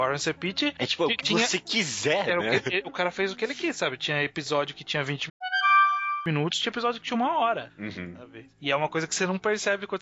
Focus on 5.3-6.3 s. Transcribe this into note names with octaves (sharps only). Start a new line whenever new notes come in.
F#5
G6
D6